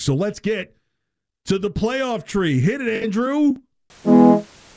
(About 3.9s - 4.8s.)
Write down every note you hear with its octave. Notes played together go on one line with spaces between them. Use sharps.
E3 G#3 B3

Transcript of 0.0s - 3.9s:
So let's get to the playoff tree. Hit it, Andrew.